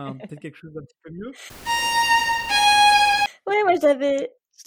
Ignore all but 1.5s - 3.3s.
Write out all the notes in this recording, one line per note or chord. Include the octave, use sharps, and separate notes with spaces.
A#5
G#5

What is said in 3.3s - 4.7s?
Ouais, moi j'avais